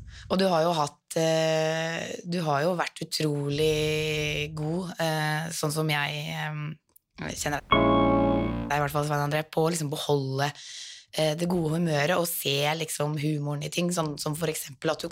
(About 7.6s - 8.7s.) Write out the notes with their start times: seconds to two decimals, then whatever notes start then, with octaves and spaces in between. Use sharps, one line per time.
7.72 A#1 G#3 C#4 E4 F4 C#6